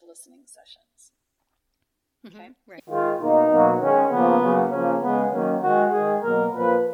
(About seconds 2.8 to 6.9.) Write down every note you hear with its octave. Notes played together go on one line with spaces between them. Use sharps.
D#3 G#3 F4
B2 A#3 D#4
B2 F#3 A#3
D#3 G#3 C#4
C#3 F3 A#3 B3
C#3 F#3 A#3
C#3 F3 A#3 C#4
C#3 G#3 B3
D#3 F#3 A#3 C#4
D#3 G#3 F#4
D#3 G#3 G#4
B2 F#3 A#3 A#4
A#2 F3 A#3 B4